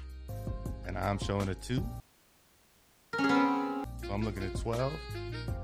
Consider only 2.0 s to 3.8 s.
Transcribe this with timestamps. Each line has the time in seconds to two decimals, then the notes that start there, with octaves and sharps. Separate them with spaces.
3.13 A#4
3.18 C#4
3.24 G#4
3.29 B3
3.35 C4